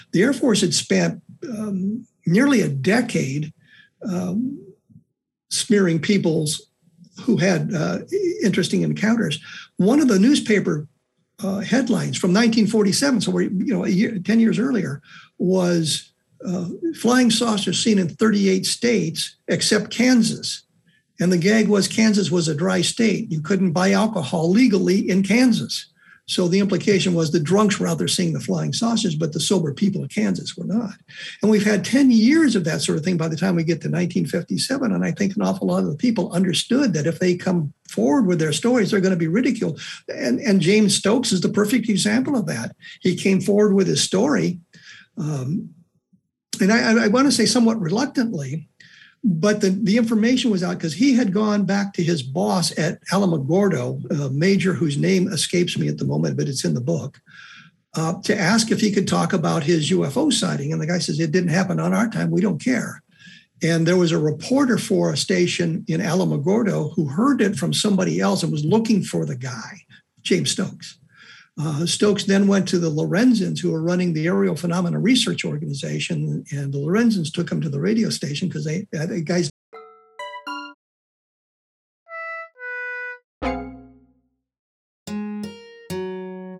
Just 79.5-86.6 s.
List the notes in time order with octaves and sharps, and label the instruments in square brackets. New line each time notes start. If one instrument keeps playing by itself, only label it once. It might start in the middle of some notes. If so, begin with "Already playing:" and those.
[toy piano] A4 F#5 E6
[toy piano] D5 [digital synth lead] B5
[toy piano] D4 B5 C#6 [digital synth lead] F6
[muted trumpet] E5
B4
[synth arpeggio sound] B1 B3 C4 G#4 F5 C#7
[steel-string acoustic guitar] G#3
A#4
F#3